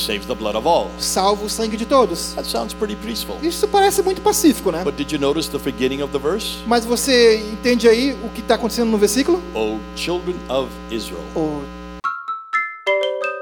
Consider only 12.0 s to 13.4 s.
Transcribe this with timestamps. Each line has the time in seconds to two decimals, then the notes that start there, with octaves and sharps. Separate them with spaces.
12.04 C#6 E6 F6
12.28 E6
12.53 E6 A6 C7
12.87 G4 D5 B5 C7 G7
13.01 C5 G7
13.21 C#5 D#6 G6 E7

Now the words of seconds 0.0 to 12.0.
saves the blood of all. salva o sangue de todos. That sounds pretty peaceful. Isso parece muito pacífico, né? But did you notice the beginning of the verse? Mas você entende aí o que está acontecendo no versículo? O children of Israel. O